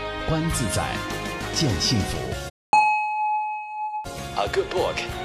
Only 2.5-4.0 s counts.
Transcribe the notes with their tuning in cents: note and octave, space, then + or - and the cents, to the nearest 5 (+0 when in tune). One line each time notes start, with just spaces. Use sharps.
G#5 +40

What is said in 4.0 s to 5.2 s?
A good book